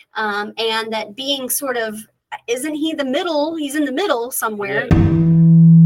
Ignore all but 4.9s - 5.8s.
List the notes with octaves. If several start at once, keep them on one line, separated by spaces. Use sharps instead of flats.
E3